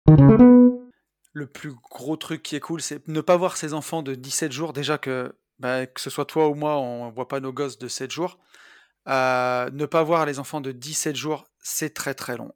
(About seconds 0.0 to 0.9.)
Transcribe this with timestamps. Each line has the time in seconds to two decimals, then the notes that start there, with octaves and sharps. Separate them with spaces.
0.08 D#3
0.18 C#3
0.29 A3
0.39 B3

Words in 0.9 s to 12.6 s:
le plus gros truc qui est cool, c'est ne pas voir ses enfants de 17 jours. Déjà que, bah, que ce soit toi ou moi, on voit pas nos gosses de 7 jours. Euh, ne pas voir les enfants de 17 jours, c'est très très long.